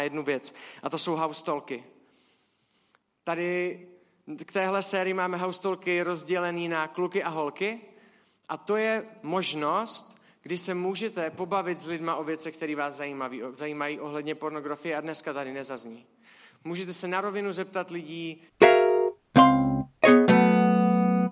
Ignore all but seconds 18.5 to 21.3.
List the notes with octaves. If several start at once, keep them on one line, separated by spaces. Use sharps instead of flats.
F#4 G#4 A#4 E5 F5
C#2 C4 F5 C6
B3 G#4 C#5 D#5
F#3 A3 B3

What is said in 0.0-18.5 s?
jednu věc a to jsou haustolky. Tady k téhle sérii máme haustolky rozdělený na kluky a holky a to je možnost, kdy se můžete pobavit s lidma o věcech, které vás zajímají, zajímají ohledně pornografie a dneska tady nezazní. Můžete se na rovinu zeptat lidí,